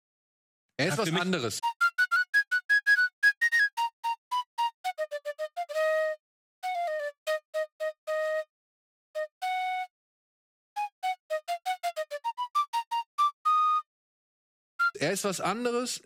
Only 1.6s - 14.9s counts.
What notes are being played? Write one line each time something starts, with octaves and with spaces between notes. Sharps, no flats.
A#5
F6
F#6
F6
F#6
G#6
F#6
G#6
G#6
F#6
G#6
A#6
A#6
G#6
A#5
A#5
B5
A#5
F#5
D#5
D5
D5
D#5
F5
D5
D#5
F#5
F5
D#5
D5
D#5
D#5
D#5
D#5
D#5
F#5
G#5
F#5
D#5
F5
F#5
F5
D#5
D5
A#5
B5
D6
A#5
A#5
D6
D#6
F6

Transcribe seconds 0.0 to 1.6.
Er ist was anderes.